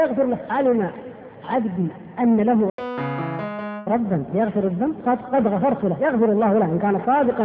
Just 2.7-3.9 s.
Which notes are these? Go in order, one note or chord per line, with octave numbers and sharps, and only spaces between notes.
B3
C#3
E3
G#3
G#3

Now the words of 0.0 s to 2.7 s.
يغفر له. علم عبدي أن له